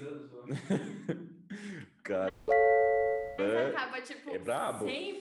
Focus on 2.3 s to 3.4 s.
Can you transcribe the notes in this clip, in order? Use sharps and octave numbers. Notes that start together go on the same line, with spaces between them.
A4 C#5 F5 B6